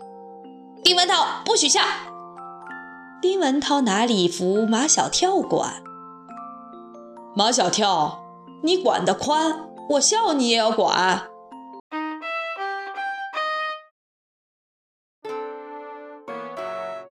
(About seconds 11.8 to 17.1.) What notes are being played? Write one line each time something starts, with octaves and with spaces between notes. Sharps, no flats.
D#4
E5
G4
G5
D#5
C4 D4 A4
E3 A#3 B3 C#5
F#2 A#2 C#3 F#3 F#4 E5